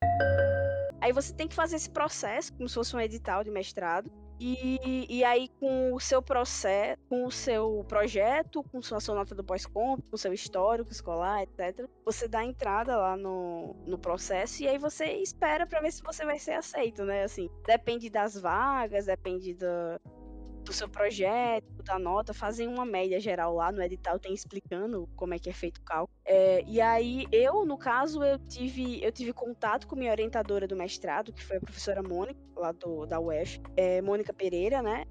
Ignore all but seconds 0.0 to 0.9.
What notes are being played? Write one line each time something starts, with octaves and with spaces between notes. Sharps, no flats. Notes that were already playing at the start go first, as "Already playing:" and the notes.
F#2 F5
C#5
C#5